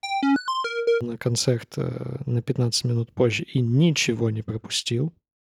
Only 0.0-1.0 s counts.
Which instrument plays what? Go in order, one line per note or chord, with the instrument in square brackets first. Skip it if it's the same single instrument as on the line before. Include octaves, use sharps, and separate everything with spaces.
[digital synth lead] G5
C#4
F#6
C6
A#4
A#4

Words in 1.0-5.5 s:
на концерт э, на 15 минут позже и ничего не пропустил.